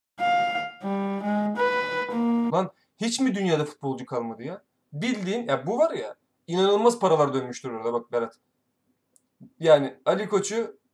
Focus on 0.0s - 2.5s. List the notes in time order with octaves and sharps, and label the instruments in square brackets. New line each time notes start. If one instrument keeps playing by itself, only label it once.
[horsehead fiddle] F5
G3
G#3
B4
A#3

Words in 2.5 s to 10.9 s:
Lan hiç mi dünyada futbolcu kalmadı ya? Bildiğin ya bu var ya inanılmaz paralar dönmüştür orada bak Berat. Yani Ali Koç'u